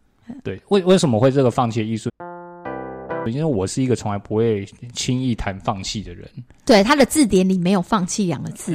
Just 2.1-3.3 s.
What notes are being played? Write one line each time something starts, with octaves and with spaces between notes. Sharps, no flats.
F3
C2 G4 B4
C3 E3 G3 G4 B4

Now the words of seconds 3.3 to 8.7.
因为我是一个从来不会轻易谈放弃的人。对，他的字典里没有“放弃”两个字。